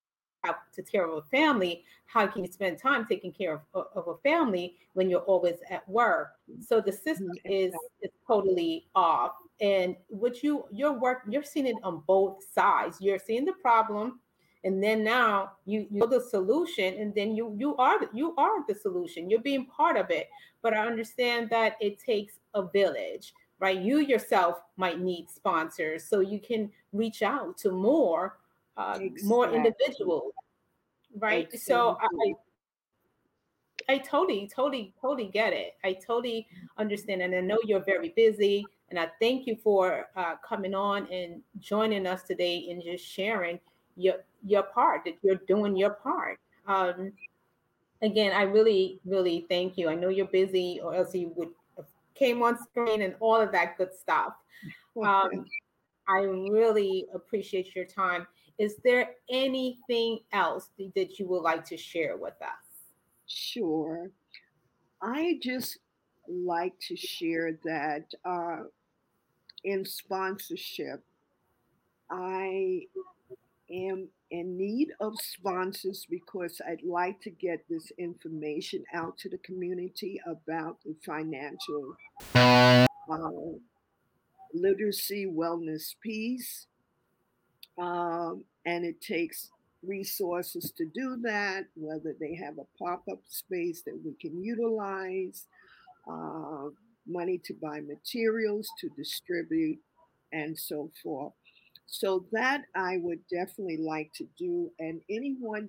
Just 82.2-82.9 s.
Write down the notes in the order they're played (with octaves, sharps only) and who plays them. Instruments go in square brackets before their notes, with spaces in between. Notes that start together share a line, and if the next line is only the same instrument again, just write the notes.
[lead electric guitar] B2